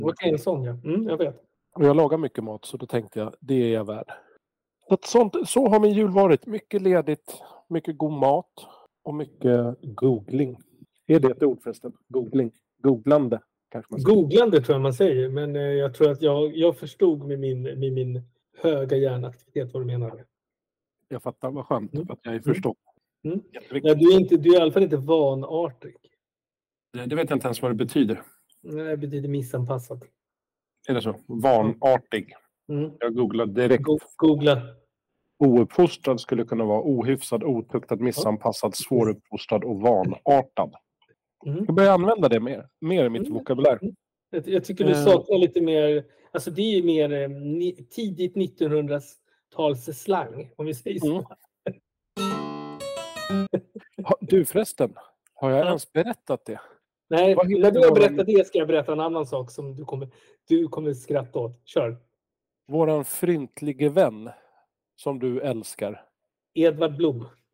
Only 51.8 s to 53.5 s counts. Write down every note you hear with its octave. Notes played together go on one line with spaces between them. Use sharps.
G3 A4 A#5
D2
C#5
E4
D#5
G3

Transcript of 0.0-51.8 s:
Okej, en sån ja. Mm, jag vet. Och jag lagar mycket mat så då tänkte jag det är jag värd. Att sånt, så har min jul varit. Mycket ledigt, mycket god mat och mycket googling. Är det ett ord förresten? Googling? Googlande kanske man. Googlande tror jag man säger, men eh, jag tror att jag, jag förstod med min, med min höga hjärnaktivitet vad du menar. Jag fattar, vad skönt Mm. att jag är förstådd. Mm. Nej, du, är inte, du är i alla fall inte vanartig. Det vet jag inte ens vad det betyder. Nej, Det betyder missanpassad. Är det så? Vanartig. Mm. Jag googlade direkt. Go- Googla. Ouppfostrad skulle kunna vara ohyfsad, otuktad, missanpassad, svåruppfostrad och vanartad. Mm. Jag börjar använda det mer, mer i mitt Mm. vokabulär. Jag, jag tycker du Eh. saknar lite mer, alltså det är ju mer eh, ni, tidigt 1900-tals slang, om vi säger så. Mm.